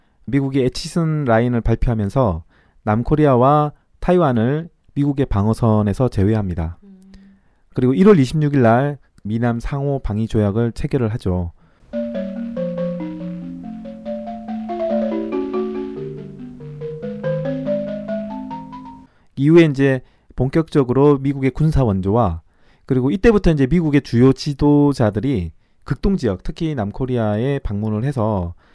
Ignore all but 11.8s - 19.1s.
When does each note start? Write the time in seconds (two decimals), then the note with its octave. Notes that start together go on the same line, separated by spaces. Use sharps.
11.93 A#3 D5
12.14 G3 C#5
12.36 A#3
12.57 F3 C5
12.78 F3 C5
13.00 D#4
13.20 F3
13.42 C4
13.64 A3
13.85 A3 C#5
14.06 A3 D5
14.27 A3 F5
14.48 A3 F#5
14.69 F4 F5
14.80 E5
14.90 A3 D5
15.01 C#5
15.11 E4 G4
15.32 C#4 F#4
15.54 A3 F#4
15.75 C#4 F#4
15.96 D3 G4
16.17 G3 A4
16.39 B3
16.60 D3
16.81 D#3 A#4
17.02 G#3 B4
17.24 D#3 C5
17.45 C4 C#5
17.66 G#3 D5
17.87 G#3 D#5
18.08 G#3 E5
18.30 C4 A5
18.51 E3 A#5
18.72 C4 B5
18.85 A#5